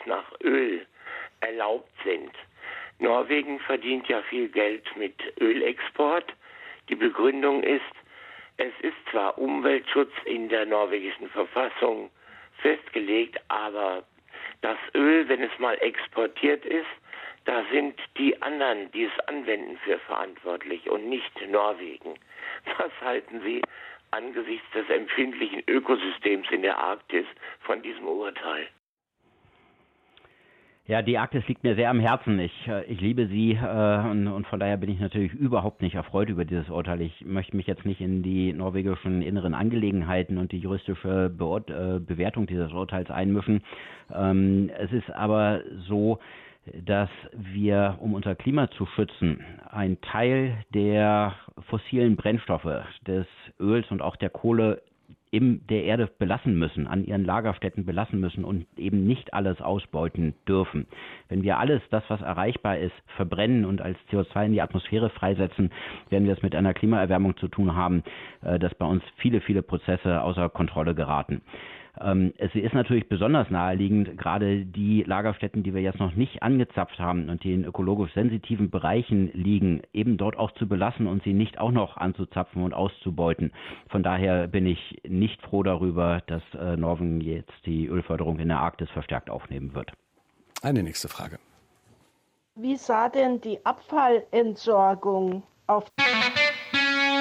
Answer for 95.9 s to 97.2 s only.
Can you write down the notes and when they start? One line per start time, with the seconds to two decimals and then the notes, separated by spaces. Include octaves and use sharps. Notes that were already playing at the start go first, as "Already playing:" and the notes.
95.99 C#4
96.06 B3
96.14 A3
96.21 B3
96.36 D4
96.74 C#4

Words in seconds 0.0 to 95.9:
nach Öl erlaubt sind? Norwegen verdient ja viel Geld mit Ölexport. Die Begründung ist, es ist zwar Umweltschutz in der norwegischen Verfassung festgelegt, aber das Öl, wenn es mal exportiert ist, da sind die anderen, die es anwenden, für verantwortlich und nicht Norwegen. Was halten Sie angesichts des empfindlichen Ökosystems in der Arktis von diesem Urteil? Ja, die Arktis liegt mir sehr am Herzen. Ich, äh, ich liebe sie äh, und, und, von daher bin ich natürlich überhaupt nicht erfreut über dieses Urteil. Ich möchte mich jetzt nicht in die norwegischen inneren Angelegenheiten und die juristische Beort, äh, Bewertung dieses Urteils einmischen. Ähm, es ist aber so, dass wir, um unser Klima zu schützen, einen Teil der fossilen Brennstoffe, des Öls und auch der Kohle in der Erde belassen müssen, an ihren Lagerstätten belassen müssen und eben nicht alles ausbeuten dürfen. Wenn wir alles, das was erreichbar ist, verbrennen und als CO2 in die Atmosphäre freisetzen, werden wir es mit einer Klimaerwärmung zu tun haben, äh, dass bei uns viele, viele Prozesse außer Kontrolle geraten. Ähm, es ist natürlich besonders naheliegend, gerade die Lagerstätten, die wir jetzt noch nicht angezapft haben und die in ökologisch sensitiven Bereichen liegen, eben dort auch zu belassen und sie nicht auch noch anzuzapfen und auszubeuten. Von daher bin ich nicht froh darüber, dass äh, Norwegen jetzt die Ölförderung in der Arktis verstärkt aufnehmen wird. Eine nächste Frage. Wie sah denn die Abfallentsorgung auf